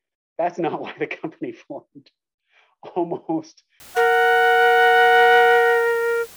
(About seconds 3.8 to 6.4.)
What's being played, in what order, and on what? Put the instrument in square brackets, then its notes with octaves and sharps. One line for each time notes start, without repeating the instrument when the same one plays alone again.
[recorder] A#4 [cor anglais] F#5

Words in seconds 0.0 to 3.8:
That's not why the company formed, almost